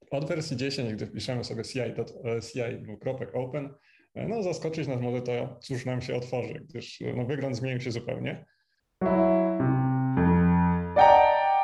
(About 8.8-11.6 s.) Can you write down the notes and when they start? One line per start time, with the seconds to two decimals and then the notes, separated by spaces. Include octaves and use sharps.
9.01 F#3 E4
9.60 C3
10.17 F2
10.96 D5 D#5 F#5 G5 A5 A#5